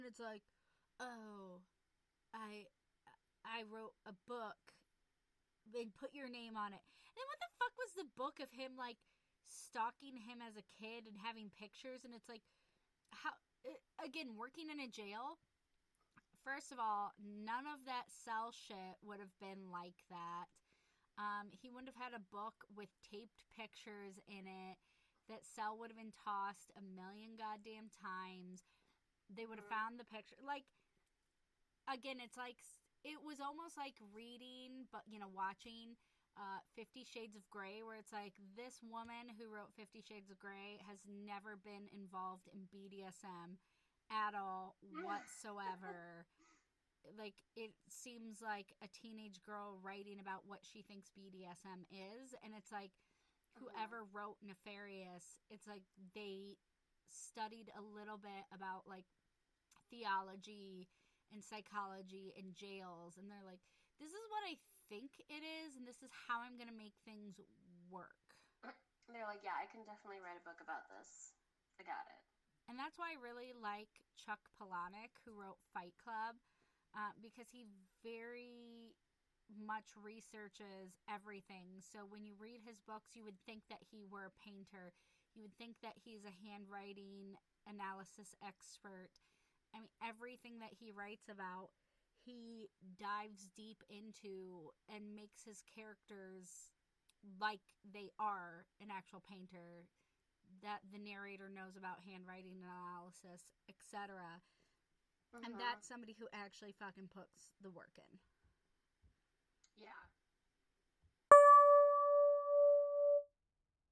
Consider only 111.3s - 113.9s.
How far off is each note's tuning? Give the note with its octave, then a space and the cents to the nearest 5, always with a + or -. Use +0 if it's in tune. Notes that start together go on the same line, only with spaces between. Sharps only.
D5 -30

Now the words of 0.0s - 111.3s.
it's like, oh, I I wrote a book and put your name on it. And then what the fuck was the book of him like stalking him as a kid and having pictures and it's like how again working in a jail first of all none of that cell shit would have been like that um, he wouldn't have had a book with taped pictures in it that cell would have been tossed a million goddamn times. They would have Mhm. found the picture. Like, again, it's like it was almost like reading, but you know, watching uh, Fifty Shades of Grey, where it's like this woman who wrote Fifty Shades of Grey has never been involved in BDSM at all whatsoever. like it seems like a teenage girl writing about what she thinks BDSM is, and it's like whoever wrote Nefarious, it's like they studied a little bit about like theology and psychology in jails, and they're like, this is what I think it is, and this is how I'm gonna make things work. They're like, yeah, I can definitely write a book about this. I got it. And that's why I really like Chuck Palahniuk, who wrote Fight Club, uh, because he very much researches everything. So when you read his books, you would think that he were a painter. You would think that he's a handwriting analysis expert. I mean, everything that he writes about, he dives deep into and makes his characters like they are an actual painter that the narrator knows about handwriting analysis, etc. And Mhm. that's somebody who actually fucking puts the work in. Yeah.